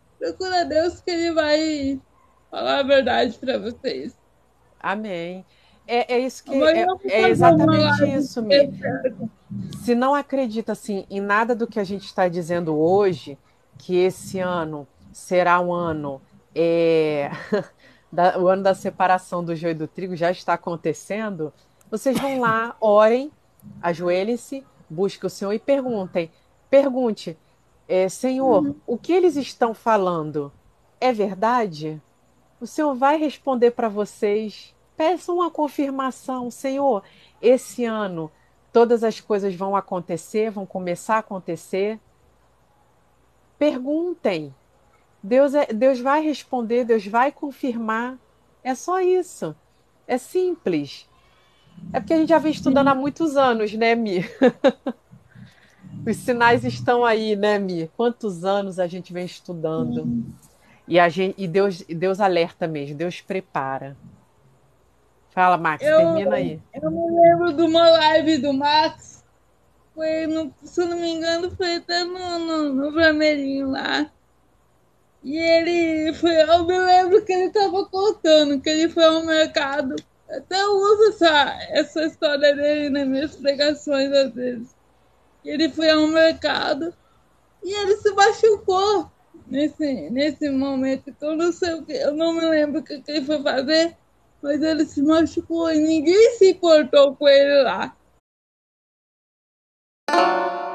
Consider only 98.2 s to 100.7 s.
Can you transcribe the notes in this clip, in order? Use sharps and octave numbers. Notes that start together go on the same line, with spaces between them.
F#3 D4 F4